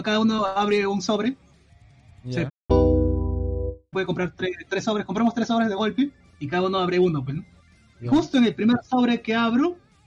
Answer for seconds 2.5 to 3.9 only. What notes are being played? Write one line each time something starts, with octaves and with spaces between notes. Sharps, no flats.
B1 F2 B3 D#4 G4 B4